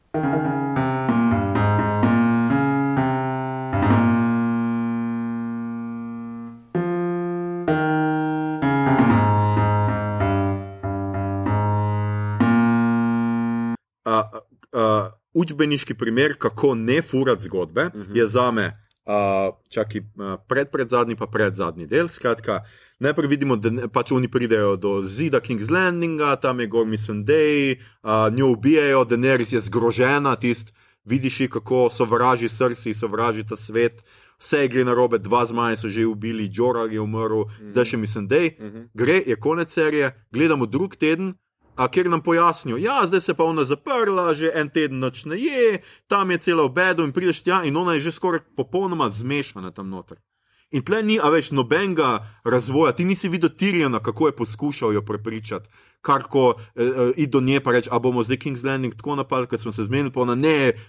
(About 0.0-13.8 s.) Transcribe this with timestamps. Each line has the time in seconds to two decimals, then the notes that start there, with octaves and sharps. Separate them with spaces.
0.14 D#3
0.23 C#3
0.33 D#3
0.45 C#3
0.76 C3
1.09 A#2
1.31 G2
1.55 G#2
1.79 G#2
2.03 A#2
2.50 C#3
2.97 C3
3.73 G2
3.82 G#2
3.90 A#2
6.75 F3
7.68 D#3
8.62 C#3
8.86 C3
8.99 A#2
9.10 G#2
9.57 G#2
9.88 G#2
10.20 G2
10.83 G2
11.14 G2
11.46 G#2
12.40 A#2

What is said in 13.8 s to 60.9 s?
uh, uh, učbeniški primer, kako ne furati zgodbe, uh -huh. je za me. Uh, čaki, uh, pred, pred zadnji, pa pred zadnji del. Skratka, najprej vidimo, da ne- pač oni pridejo do zida King's Landinga, tam je Gormy Sunday, uh, njo ubijajo, Daenerys je zgrožena, tist, vidiš, kako sovraži srci, sovraži ta svet. Vse gre na robe, dva zmaja so že ubili, Jorah je umrl, mm. zdaj še mislim, da je. Gre, je konec serije, gledamo drug teden, a kjer nam pojasnijo, ja, zdaj se pa ona zaprla, že en teden noč ne je, tam je celo obedo in prideš tja in ona je že skoraj popolnoma zmešana tam noter. In tle ni, a veš, nobenega razvoja, ti nisi videl Tirjana, kako je poskušal jo prepričati. Kar ko eh, eh, ide do nje, pa reče, a bomo zdaj King's Landing tako napadli, ker smo se zmenili, pa ona ne,